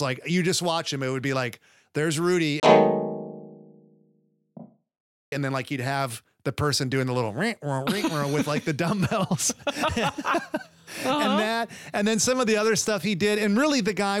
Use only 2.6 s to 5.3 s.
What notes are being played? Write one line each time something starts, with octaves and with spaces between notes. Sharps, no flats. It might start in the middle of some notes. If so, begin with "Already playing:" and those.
D#3 F#3 G#3 A3 B3 D#4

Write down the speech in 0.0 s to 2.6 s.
Like you just watch him, it would be like, there's Rudy.